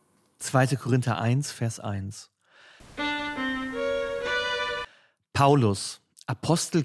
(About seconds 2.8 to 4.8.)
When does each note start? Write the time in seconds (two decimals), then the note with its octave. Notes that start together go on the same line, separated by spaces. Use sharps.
2.97 D4
3.36 C4
3.71 A#4 C#5
4.21 B4 D5